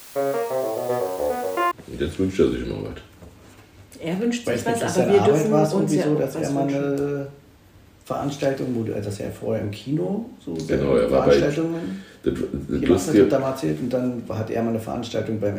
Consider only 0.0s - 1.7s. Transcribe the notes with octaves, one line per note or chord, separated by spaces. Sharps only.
C#3
A#3
C3
A2
B2
B2
F#2
D2
B3
F#2
F4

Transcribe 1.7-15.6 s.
Und jetzt wünscht er sich noch was. Er wünscht sich was, aber wir Arbeit dürfen war es uns irgendwie ja so, dass was er mal eine Veranstaltung, wo er das ja vorher im Kino, so Genau, er war bei- Veranstaltungen Das, das hat, Lustige, hat er mal erzählt und dann hat er mal eine Veranstaltung beim